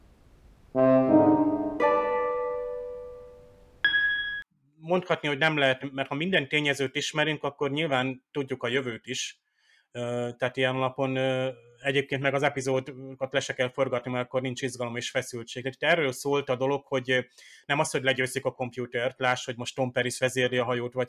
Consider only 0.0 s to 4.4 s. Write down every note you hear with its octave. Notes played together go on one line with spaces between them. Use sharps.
C3
G#2 D3 D#4
B4 D5 A5
G#6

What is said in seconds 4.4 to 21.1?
mondhatni, hogy nem lehet, mert ha minden tényezőt ismerünk, akkor nyilván tudjuk a jövőt is. Tehát ilyen alapon egyébként meg az epizódokat le se kell forgatni, mert akkor nincs izgalom és feszültség. Tehát erről szólt a dolog, hogy nem az, hogy legyőzik a komputert, láss, hogy most Tom Paris vezérli a hajót, vagy